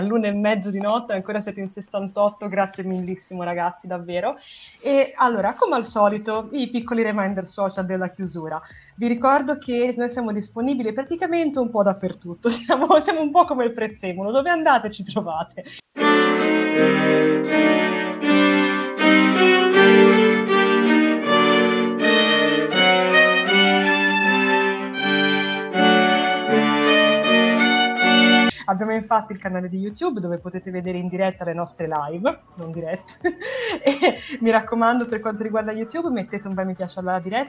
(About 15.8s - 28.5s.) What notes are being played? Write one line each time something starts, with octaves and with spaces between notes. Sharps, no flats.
F#3 A3 C4 D4
D#4
D#3 G3 C4
F#3 A3 D4 D#4
G3 C4 D4
G3 C4 D#4
F#4
D3 G3 A#3 D4 G4
A4
G3 A#3 D4 G4
D#4
D3 F#3 A#3 D4 D5
D#3 A3 D4 D#5
F#3 C4 F#5
D#5
G3 D4 F#5
A5
G3 C4
D3 G3 D4 G5
F#3 A3 D4 F#5
D3 A3 D4
D#5
F#3 A#3 D4 D#5
F#5
F#3 A#3 D4 F#5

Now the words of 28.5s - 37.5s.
Abbiamo infatti il canale di YouTube dove potete vedere in diretta le nostre live, non dirette, e mi raccomando per quanto riguarda YouTube mettete un bel mi piace alla diretta,